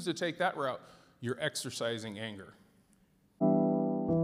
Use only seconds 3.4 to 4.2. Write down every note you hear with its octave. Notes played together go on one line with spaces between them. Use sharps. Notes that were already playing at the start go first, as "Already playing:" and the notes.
Already playing: E3 G3 B3 D4 E5
E3